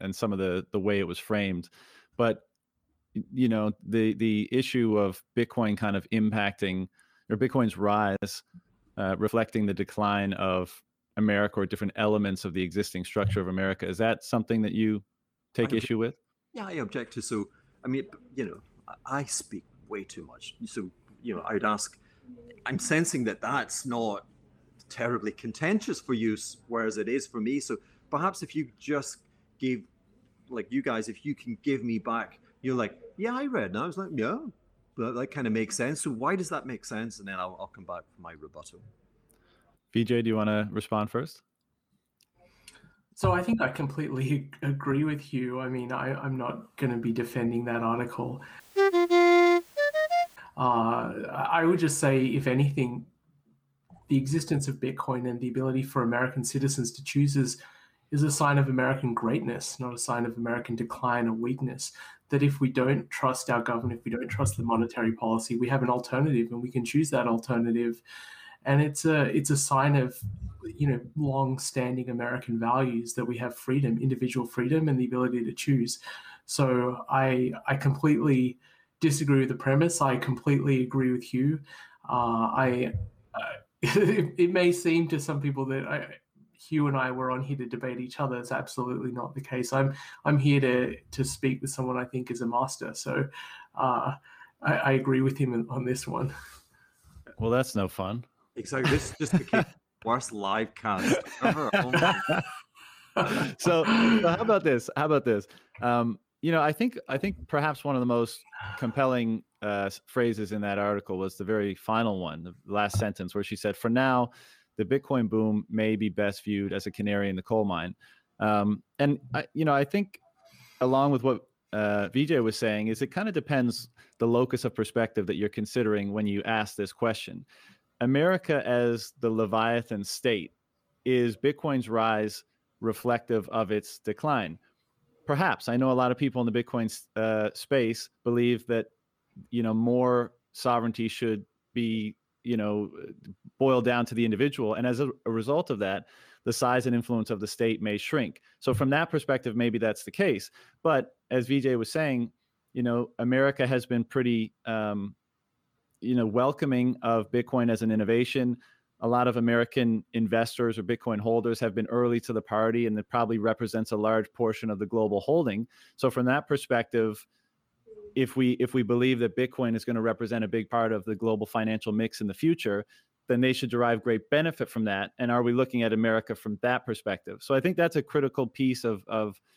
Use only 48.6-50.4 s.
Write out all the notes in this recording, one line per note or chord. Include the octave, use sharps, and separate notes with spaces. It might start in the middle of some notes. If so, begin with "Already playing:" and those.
G4
F4
F4
D5
D#5
F5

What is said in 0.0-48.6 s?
and some of the the way it was framed, but you know the the issue of Bitcoin kind of impacting or Bitcoin's rise, uh, reflecting the decline of America or different elements of the existing structure of America. Is that something that you take issue with? Yeah, I object to. So, I mean, you know, I speak way too much. So, you know, I'd ask, I'm sensing that that's not terribly contentious for you, whereas it is for me. So perhaps if you just give, like you guys, if you can give me back, you're like, yeah, I read. And I was like, yeah, but that kind of makes sense. So why does that make sense? And then I'll, I'll come back for my rebuttal. VJ, do you want to respond first? So I think I completely agree with you. I mean, I, am not going to be defending that article.